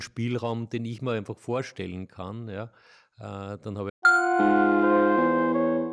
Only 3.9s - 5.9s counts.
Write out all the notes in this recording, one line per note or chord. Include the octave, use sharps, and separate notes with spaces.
F4 F#5 F6
G#2
C5
E2
C#5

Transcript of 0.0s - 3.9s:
Spielraum, den ich mir einfach vorstellen kann, ja, äh, dann habe